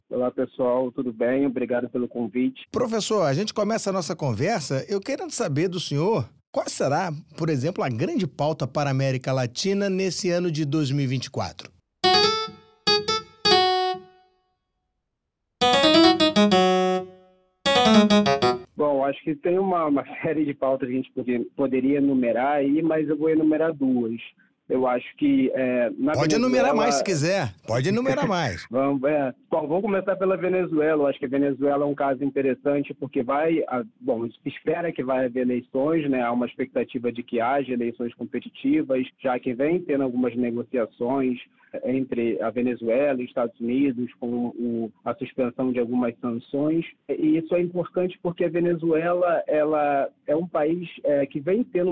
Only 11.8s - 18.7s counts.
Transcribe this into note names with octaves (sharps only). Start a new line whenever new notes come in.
F#4
G#4
A4
G#4
A4
G#4
F#4
B3
C#4
D#4
E4
F#4
D#4
G#3
F#3
C#4
B3
A3
G#3
G#3
C#3
B2